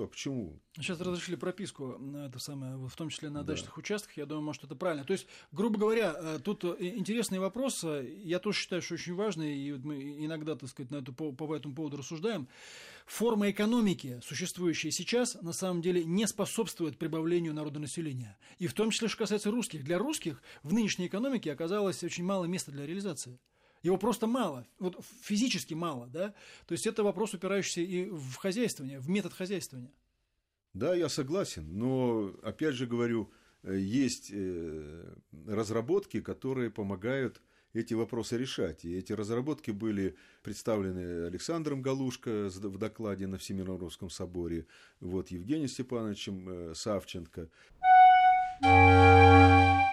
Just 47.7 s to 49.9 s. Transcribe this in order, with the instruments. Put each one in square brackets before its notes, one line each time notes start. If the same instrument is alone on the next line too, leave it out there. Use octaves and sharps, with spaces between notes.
[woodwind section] F#5
[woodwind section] F#2 C#4 [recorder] G5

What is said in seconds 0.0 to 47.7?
А почему? Сейчас разрешили прописку, это самое, в том числе на да. дачных участках. Я думаю, может, это правильно. То есть, грубо говоря, э, тут э, интересный вопрос. Я тоже считаю, что очень важный, и мы иногда, так сказать, на эту, по, по этому поводу рассуждаем. Форма экономики, существующая сейчас, на самом деле не способствует прибавлению народонаселения. И в том числе, что касается русских. Для русских в нынешней экономике оказалось очень мало места для реализации. Его просто мало, вот физически мало, да? То есть это вопрос, упирающийся и в хозяйствование, в метод хозяйствования. Да, я согласен, но, опять же говорю, э, есть э, разработки, которые помогают эти вопросы решать. И эти разработки были представлены Александром Галушко в докладе на Всемирном Русском соборе, вот Евгением Степановичем э, Савченко,